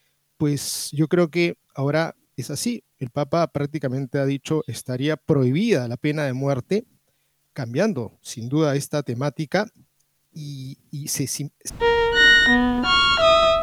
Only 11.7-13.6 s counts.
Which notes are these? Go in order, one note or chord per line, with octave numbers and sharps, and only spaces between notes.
A#4
F#6 A#6
B3
C#6 F6
E5 D#6